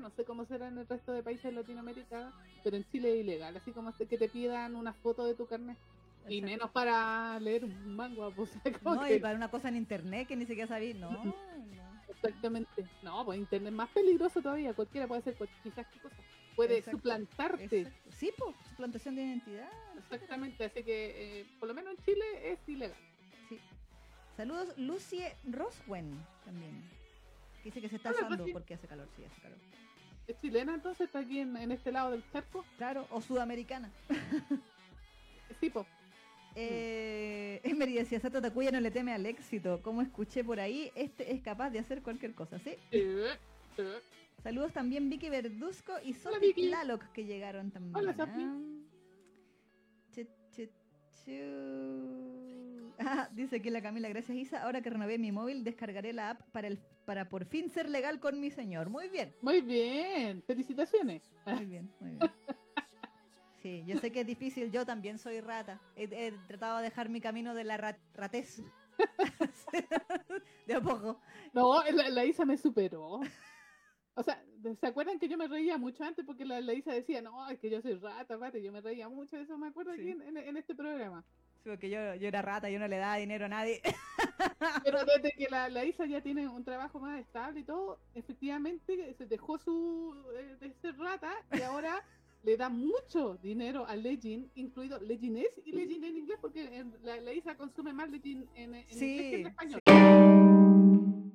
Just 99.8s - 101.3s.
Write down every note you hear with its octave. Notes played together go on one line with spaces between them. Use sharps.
G3 G#3 D#4 D5